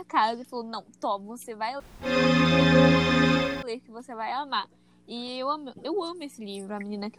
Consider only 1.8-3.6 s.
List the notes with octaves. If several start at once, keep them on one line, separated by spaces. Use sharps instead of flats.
E2 C#4 C5 D#6 A6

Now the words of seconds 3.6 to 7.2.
ler que você vai amar. E eu amo, eu amo esse livro, A Menina que